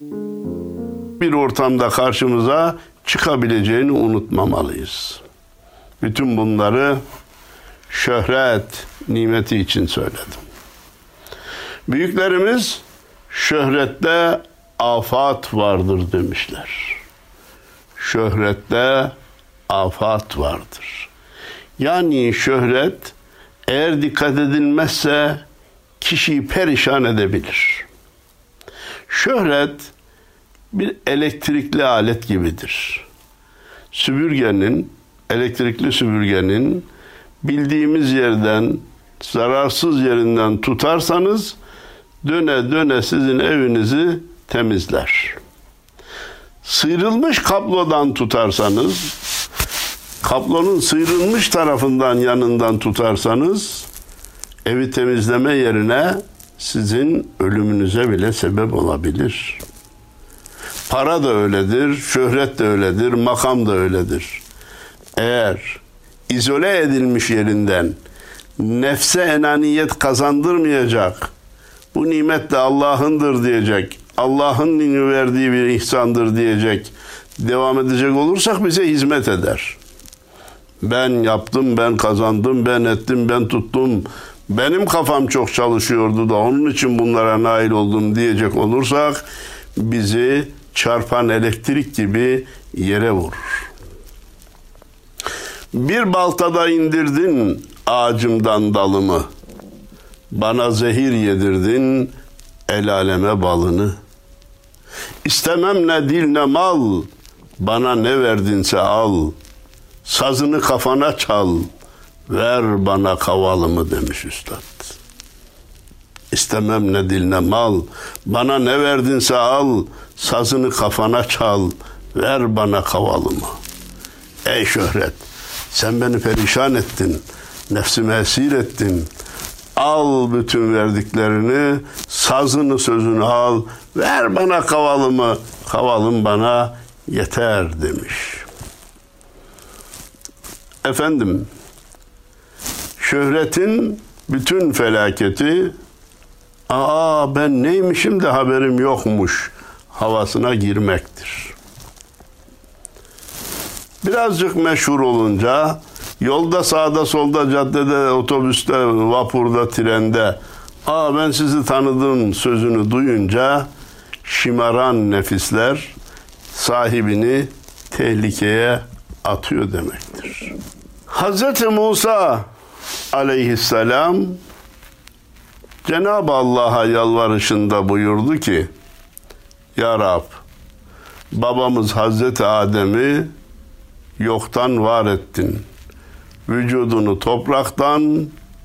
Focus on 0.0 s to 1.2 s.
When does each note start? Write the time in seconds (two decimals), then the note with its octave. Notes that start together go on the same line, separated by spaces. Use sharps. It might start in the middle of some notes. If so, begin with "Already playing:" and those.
Already playing: D3
0.11 G#3
0.44 F2
0.77 A#3